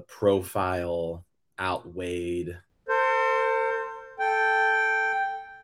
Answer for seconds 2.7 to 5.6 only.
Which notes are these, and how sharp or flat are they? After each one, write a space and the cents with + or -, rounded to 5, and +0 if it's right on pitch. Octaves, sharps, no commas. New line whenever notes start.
A4 +45 C5 +0
A4 -5 G5 +0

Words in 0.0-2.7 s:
profile outweighed